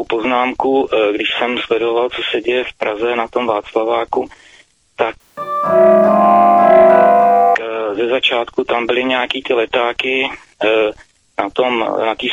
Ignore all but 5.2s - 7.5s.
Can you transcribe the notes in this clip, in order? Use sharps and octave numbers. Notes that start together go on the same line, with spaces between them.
D5
G#2 F#3 E4
C4 D4 F4 G#4
F#3 G#3 E4
B4 C5 D#5 F5
G5 D6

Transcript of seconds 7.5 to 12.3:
e, ze začátku tam byly nějaký ty letáky e, na tom, na té